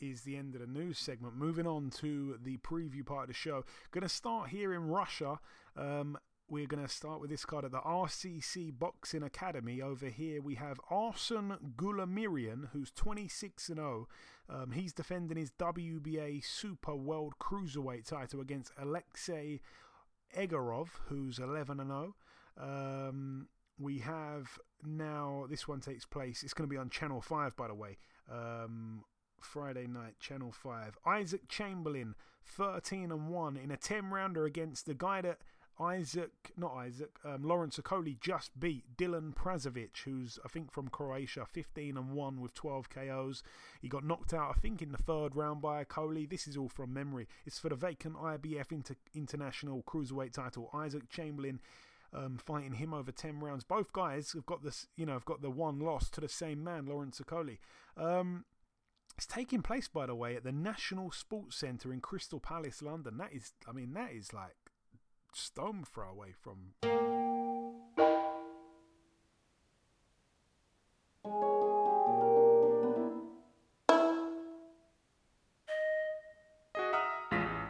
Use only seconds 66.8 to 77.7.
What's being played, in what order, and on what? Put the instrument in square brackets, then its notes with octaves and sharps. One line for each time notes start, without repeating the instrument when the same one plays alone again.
[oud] A#3 [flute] G5
[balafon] E4 A#4 D#5 G5 B5
[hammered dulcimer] G#3
C#5
G#4
G4
A#2
A#4
D4
D4
B3
E4
[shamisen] E4
[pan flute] D#5
[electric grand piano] F#4 G#4 D#5
E5 F#5 A#5 D#6 F6
A1 E2 G#3 F4 A#6 B6
A1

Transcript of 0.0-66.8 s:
is the end of the news segment. Moving on to the preview part of the show. Going to start here in Russia. Um, we're going to start with this card at the RCC Boxing Academy. Over here, we have Arsen Goulamirian, who's 26 and 0. Um, he's defending his WBA Super World Cruiserweight title against Alexei Egorov, who's 11 and 0. Um, we have now, this one takes place, it's going to be on Channel 5, by the way. Um, Friday night, Channel 5. Isaac Chamberlain, 13 and 1 in a 10 rounder against the guy that Isaac, not Isaac, um, Lawrence Okolie just beat Dylan Prasovic, who's I think from Croatia, 15 and 1 with 12 KOs. He got knocked out, I think, in the third round by Okolie. This is all from memory. It's for the vacant IBF Inter- International Cruiserweight title. Isaac Chamberlain um, fighting him over 10 rounds. Both guys have got this, you know, have got the one loss to the same man, Lawrence Okolie. Um, it's taking place, by the way, at the National Sports Centre in Crystal Palace, London. That is, I mean, that is like stone throw away from